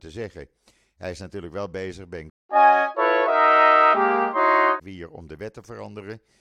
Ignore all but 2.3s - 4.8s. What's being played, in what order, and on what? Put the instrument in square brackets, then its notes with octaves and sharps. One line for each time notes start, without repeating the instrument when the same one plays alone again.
[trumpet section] C#4 F#4 D#5 G#5
E4 F4 A4 B4 C#5
D#4 F#4 A#4 D#5 E5
G#3 A#3 G4
D#4 E4 F#4 C#5 D#5 C6